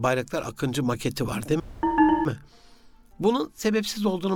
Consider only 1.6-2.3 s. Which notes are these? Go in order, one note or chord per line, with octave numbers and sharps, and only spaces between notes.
E4
D#4
E4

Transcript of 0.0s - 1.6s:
bayraklar akıncı maketi var değil